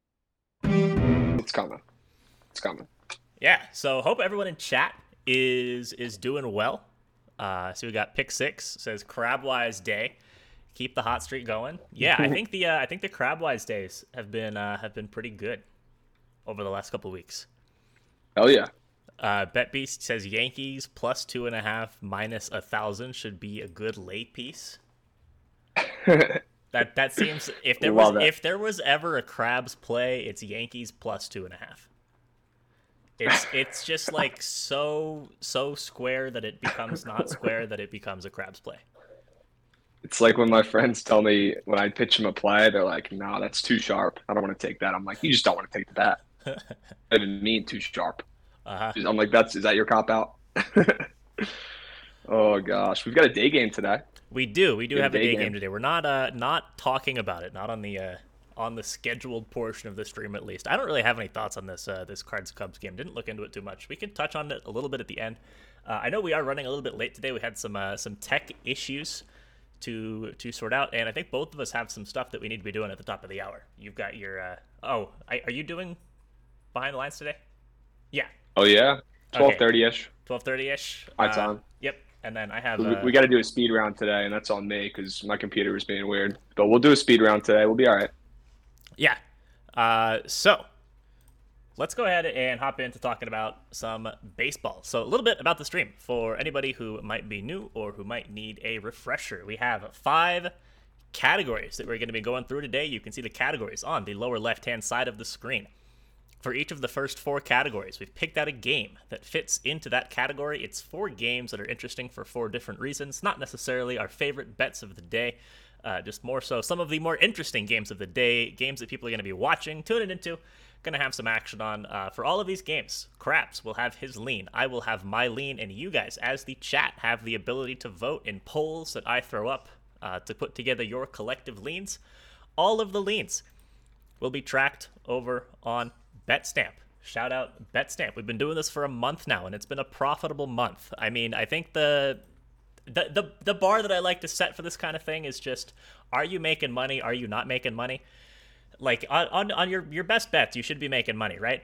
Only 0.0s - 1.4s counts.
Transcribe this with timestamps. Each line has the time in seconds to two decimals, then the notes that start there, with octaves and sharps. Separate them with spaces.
0.64 E3 G3 G#3 G4
0.96 D1 B1 E2 C3